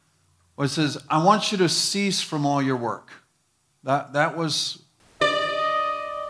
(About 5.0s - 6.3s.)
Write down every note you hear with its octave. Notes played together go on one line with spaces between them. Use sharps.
D5 D#5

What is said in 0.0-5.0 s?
was says, I want you to cease from all your work. That, that was